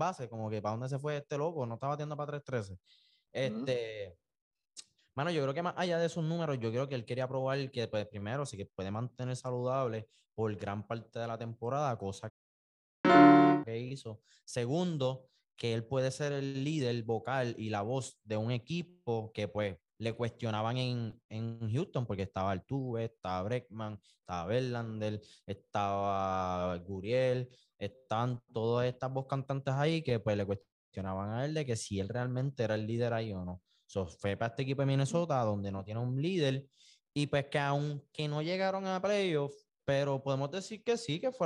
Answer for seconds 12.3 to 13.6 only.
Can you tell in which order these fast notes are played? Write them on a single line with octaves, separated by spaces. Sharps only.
F#3 F4 D3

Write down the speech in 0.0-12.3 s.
base, como que, ¿para dónde se fue este loco? No está batiendo para 3-13. Este, Mano, yo creo que más allá de esos números, yo creo que él quería probar que, pues, primero, sí que puede mantener saludable por gran parte de la temporada, cosa